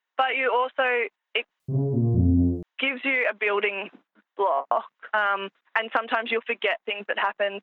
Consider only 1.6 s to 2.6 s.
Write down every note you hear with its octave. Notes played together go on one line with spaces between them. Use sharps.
C3
C#3
A#2
F2
F2